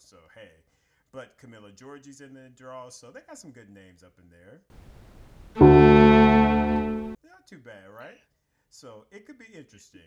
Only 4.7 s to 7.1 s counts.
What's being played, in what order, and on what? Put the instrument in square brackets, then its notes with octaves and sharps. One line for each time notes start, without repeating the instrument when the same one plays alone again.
[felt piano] D2 [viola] A3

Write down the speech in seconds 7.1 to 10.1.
Not too bad, right? So it could be interesting.